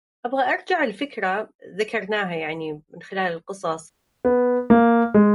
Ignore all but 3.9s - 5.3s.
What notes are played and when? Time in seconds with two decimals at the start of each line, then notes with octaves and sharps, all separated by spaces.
4.25 B3
4.70 A#3
5.14 G#3